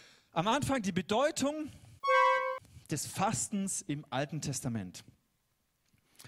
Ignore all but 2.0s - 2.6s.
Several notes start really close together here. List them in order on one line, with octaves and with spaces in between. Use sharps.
C#6 C5 B5